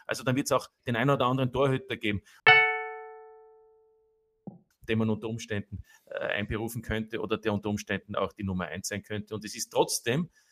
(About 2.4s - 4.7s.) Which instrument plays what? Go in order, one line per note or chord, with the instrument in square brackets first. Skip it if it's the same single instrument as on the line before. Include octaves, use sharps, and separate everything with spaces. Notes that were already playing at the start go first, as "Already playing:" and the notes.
[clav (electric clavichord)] A4 F#5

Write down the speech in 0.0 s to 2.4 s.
Also dann wird es auch den einen oder anderen Torhüter geben,